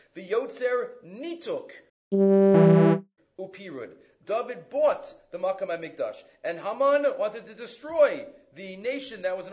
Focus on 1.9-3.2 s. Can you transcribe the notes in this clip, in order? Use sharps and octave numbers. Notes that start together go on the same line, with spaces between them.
G3
E3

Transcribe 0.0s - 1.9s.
The Yotzer nituk